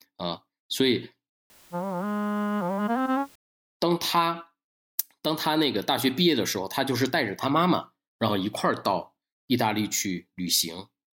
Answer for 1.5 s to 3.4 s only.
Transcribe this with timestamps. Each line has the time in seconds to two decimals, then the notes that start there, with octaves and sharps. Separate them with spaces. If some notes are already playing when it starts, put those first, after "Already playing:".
1.73 F3
1.83 G3
1.93 F3
2.03 G#3
2.62 F3
2.70 G3
2.79 G#3
2.88 A#3
2.97 C4
3.07 C4
3.17 C#4